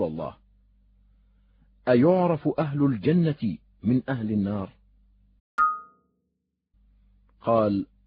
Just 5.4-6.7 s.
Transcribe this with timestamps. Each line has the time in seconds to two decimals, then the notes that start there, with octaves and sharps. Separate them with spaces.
5.58 D#6 F6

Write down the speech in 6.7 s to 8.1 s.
قال